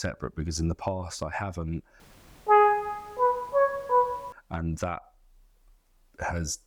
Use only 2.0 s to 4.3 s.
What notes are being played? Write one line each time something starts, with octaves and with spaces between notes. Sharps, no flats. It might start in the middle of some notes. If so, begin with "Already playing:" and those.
G#4
B4
C#5
B4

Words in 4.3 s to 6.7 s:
and that has